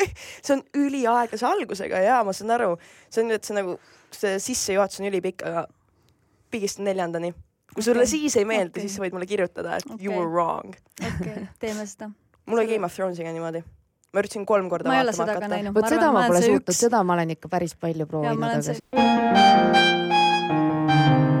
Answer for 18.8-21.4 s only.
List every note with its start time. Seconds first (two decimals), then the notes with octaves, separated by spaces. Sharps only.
18.93 C4
18.97 A#3 G#5
19.17 A#3
19.31 G3
19.35 G#3 G5
19.55 F3
19.74 G5
20.12 G#5
20.49 D#3
20.69 D#3
20.88 D3 G5
21.07 C3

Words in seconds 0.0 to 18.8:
see on üliaeglase algusega ja ma saan aru, see on nüüd see nagu, see sissejuhatus on ülipikk, aga pigistan neljandani. kui sulle Okei. siis ei meeldi Okei. siis sa võid mulle kirjutada, et you Okei. were wrong. okei okay,, teeme seda. mul oli Game of Thronesiga niimoodi. Ma üritasin kolm korda ma ei ole vaatama hakata. näinud. vot seda ma pole suutnud, seda ma olen ikka päris palju ja proovinud, ma see,